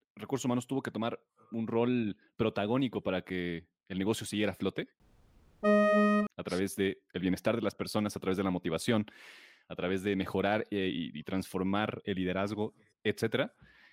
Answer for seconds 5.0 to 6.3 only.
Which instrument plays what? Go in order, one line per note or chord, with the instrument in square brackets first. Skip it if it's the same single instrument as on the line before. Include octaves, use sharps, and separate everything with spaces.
[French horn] G#3 [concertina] D#5
[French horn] G#3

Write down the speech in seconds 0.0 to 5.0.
Recursos Humanos tuvo que tomar un rol protagónico para que el negocio siguiera a flote